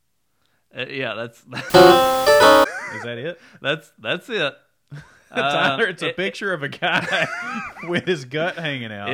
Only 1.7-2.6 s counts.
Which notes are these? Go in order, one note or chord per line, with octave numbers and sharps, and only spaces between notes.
F3 F#3 C#4 F#4
C4
A4 D5
C#4 D#4 A4 B4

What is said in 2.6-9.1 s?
Is that it? that's that's it. Tyler, Uh, it's a it- picture of a guy with his gut hanging out.